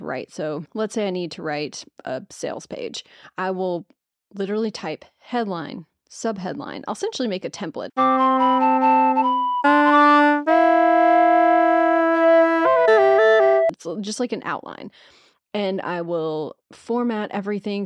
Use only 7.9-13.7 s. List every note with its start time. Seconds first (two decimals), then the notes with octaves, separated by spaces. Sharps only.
7.98 C4 D6
8.18 C6
8.39 B5
8.60 A5
8.81 A5
9.16 A5
9.23 B5
9.64 D4 C6
9.85 C6
9.92 D6
10.48 E4 F5
12.15 E5
12.66 C5
12.76 B4
12.88 A4
12.98 G4
13.18 A4
13.40 G4